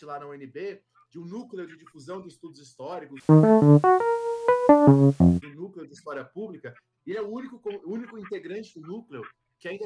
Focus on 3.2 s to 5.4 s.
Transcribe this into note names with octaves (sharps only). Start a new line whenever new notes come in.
D#3
A3
D3
F#4
A#4
B4
D4
C#3
F2